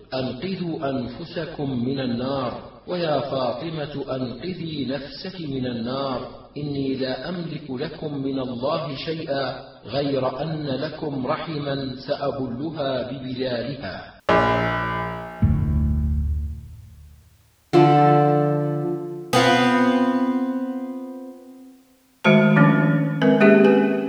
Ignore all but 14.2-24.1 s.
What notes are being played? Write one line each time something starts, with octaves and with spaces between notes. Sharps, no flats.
A#1
F1 D2 A2
D3 F3 A4 B5
B3 C4 F4
D#3 G#3 A3 F#4 C5 A5
D#3 F3 A3 C#4 D4
G#3 C4 A#4 B4
G#3 A#3 C#4 G4 G#4 E5
B4 G#5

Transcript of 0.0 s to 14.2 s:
أنقذوا أنفسكم من النار ويا فاطمة أنقذي نفسك من النار. إني لا أملك لكم من الله شيئا غير أن لكم رحما سأبلها ببلالها.